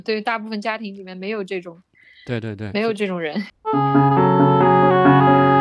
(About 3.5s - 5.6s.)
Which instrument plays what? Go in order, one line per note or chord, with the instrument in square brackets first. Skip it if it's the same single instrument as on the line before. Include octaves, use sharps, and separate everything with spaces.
[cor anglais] A4
[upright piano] C#3 [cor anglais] G#4
[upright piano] C#3
[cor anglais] G#4
[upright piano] F#3 [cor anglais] A4
[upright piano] C#3
[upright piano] F#3 [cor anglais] G#4
[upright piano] C#4
[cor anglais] F#4
[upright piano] C#3
[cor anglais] G#4
[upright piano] C#4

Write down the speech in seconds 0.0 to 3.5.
对，大部分家庭里面没有这种，对对对，没有这种人。